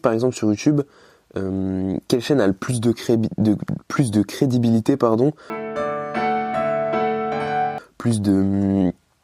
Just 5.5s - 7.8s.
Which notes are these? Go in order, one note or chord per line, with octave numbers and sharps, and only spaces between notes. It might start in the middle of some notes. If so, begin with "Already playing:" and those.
Already playing: D3 A3 E4 A4
D3 D5
A3 E4 A4 F#5
D3 E5
A3 E4 A4 F#5
D3 G5
F#5
G5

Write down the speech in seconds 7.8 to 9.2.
Plus de